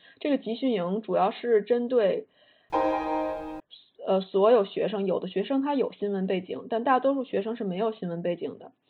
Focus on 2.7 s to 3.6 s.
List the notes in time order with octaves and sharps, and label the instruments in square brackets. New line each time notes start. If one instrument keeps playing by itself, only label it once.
[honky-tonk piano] D#4 A#4 C5 G5 G#5